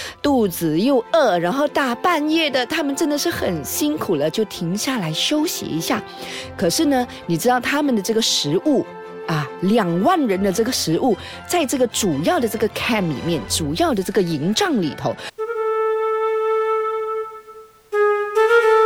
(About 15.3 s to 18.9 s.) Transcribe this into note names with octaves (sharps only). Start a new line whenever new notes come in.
A4
A#4
A4
G#4
A4
A#4
A4